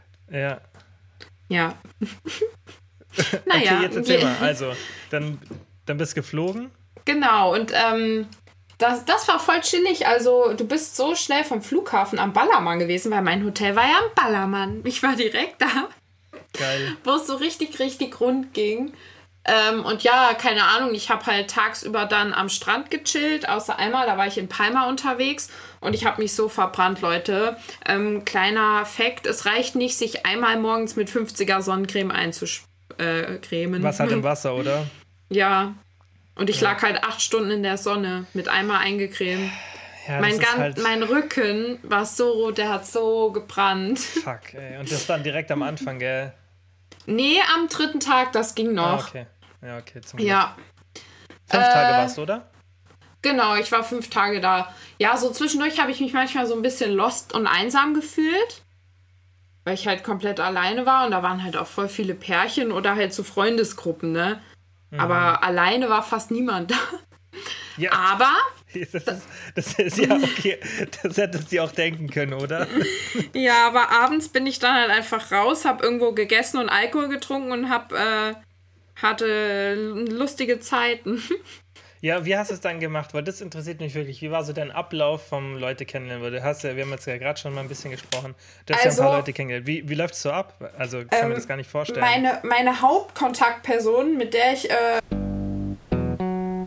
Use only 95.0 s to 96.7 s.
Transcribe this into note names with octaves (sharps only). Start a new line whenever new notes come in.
G1 G2
E2 B2 F#3
F#3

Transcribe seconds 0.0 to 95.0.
Ja. Ja. naja. Okay, jetzt erzähl mal. Also, dann, dann bist du geflogen. Genau, und ähm, das, das war voll chillig. Also, du bist so schnell vom Flughafen am Ballermann gewesen, weil mein Hotel war ja am Ballermann. Ich war direkt da. Geil. Wo es so richtig, richtig rund ging. Ähm, und ja, keine Ahnung, ich habe halt tagsüber dann am Strand gechillt, außer einmal, da war ich in Palma unterwegs und ich habe mich so verbrannt, Leute. Ähm, kleiner Fakt, es reicht nicht, sich einmal morgens mit 50er Sonnencreme einzucremen. Äh, Was hat im Wasser, oder? Ja, und ich ja. lag halt acht Stunden in der Sonne mit einmal eingecremt. Ja, mein, ganz, halt mein Rücken war so rot, der hat so gebrannt. Fuck, ey. Und das dann direkt am Anfang, gell? Nee, am dritten Tag, das ging noch. Ah, okay. Ja, okay, zum Glück. Ja. Fünf äh, Tage warst du, oder? Genau, ich war fünf Tage da. Ja, so zwischendurch habe ich mich manchmal so ein bisschen lost und einsam gefühlt. Weil ich halt komplett alleine war und da waren halt auch voll viele Pärchen oder halt so Freundesgruppen, ne? Mhm. Aber alleine war fast niemand da. Ja. Aber. Das ist, das ist ja okay. Das hättest du auch denken können, oder? Ja, aber abends bin ich dann halt einfach raus, hab irgendwo gegessen und Alkohol getrunken und hab, äh, hatte lustige Zeiten. Ja, wie hast du es dann gemacht? Weil das interessiert mich wirklich. Wie war so dein Ablauf vom Leute kennenlernen? Du hast ja, wir haben jetzt ja gerade schon mal ein bisschen gesprochen. Du hast also, ja ein paar also, Leute kennengelernt. Wie, wie läuft es so ab? Also kann ähm, mir das gar nicht vorstellen. Meine, meine Hauptkontaktperson, mit der ich äh,